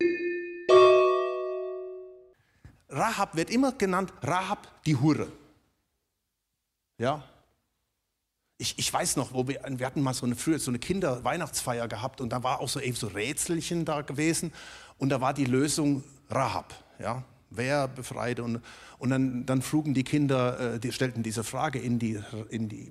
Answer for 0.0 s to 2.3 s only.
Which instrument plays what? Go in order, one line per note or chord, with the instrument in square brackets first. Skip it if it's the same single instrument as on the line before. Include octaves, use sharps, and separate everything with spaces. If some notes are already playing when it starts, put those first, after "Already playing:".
[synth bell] F4
F#4 B4 D#5 E5 C#6 D6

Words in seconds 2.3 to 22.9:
Rahab wird immer genannt Rahab die Hure. Ja. Ich, ich weiß noch, wo wir, wir hatten mal so eine früher so eine Kinder-Weihnachtsfeier gehabt und da war auch so eben so Rätselchen da gewesen und da war die Lösung Rahab. Ja wer befreit und, und dann, dann frugen die Kinder, äh, die stellten diese Frage in die, in die